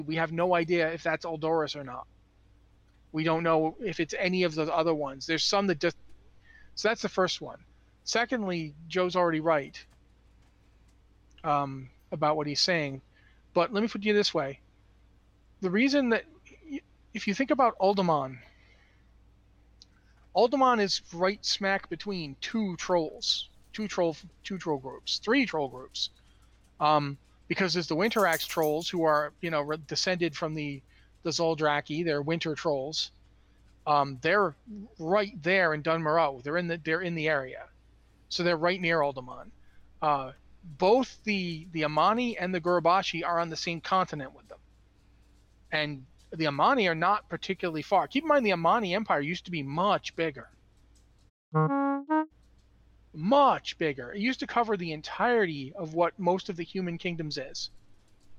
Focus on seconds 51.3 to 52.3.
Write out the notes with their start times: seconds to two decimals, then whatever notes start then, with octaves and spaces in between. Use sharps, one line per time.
51.54 D#3
51.68 C#4
52.10 D#4